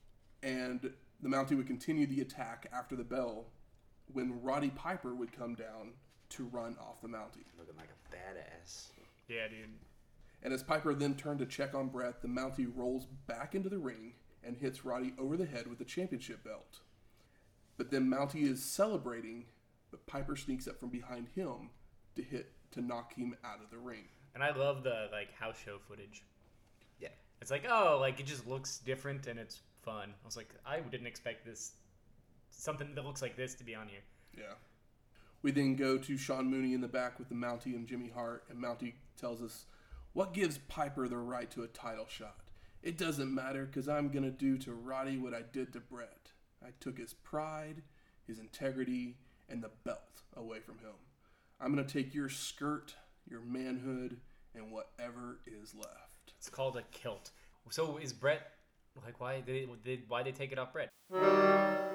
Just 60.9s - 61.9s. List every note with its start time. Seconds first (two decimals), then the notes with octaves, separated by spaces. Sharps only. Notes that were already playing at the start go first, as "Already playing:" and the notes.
61.12 F#3
61.17 D#3
61.22 G3